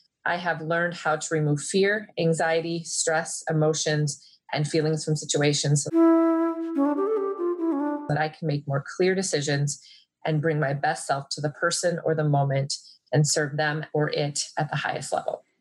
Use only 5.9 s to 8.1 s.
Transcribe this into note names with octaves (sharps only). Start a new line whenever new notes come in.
E4
C#4
D4
G4
A4
G4
F4
E4
C#4
D4